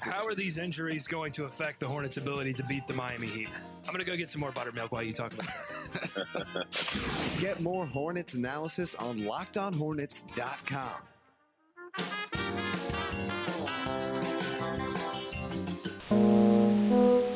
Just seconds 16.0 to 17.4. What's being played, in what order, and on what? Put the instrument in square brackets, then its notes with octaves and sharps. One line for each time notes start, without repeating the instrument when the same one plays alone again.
[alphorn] A#2 [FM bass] G#3
[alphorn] B3